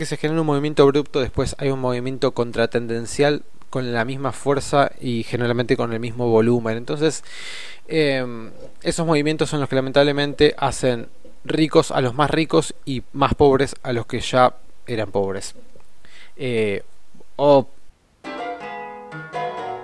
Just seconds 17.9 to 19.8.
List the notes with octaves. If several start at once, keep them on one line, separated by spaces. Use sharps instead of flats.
A3 C4 D4 E4 G4
A#4 B4 F5
G#3 B3
D#3
F#3 G#3 A3 B4 D#5 F5
A#2 F#4 A#4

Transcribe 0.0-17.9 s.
que se genera un movimiento abrupto después hay un movimiento contratendencial con la misma fuerza y generalmente con el mismo volumen. Entonces, em, esos movimientos son los que lamentablemente hacen ricos a los más ricos y más pobres a los que ya eran pobres. Eh, o,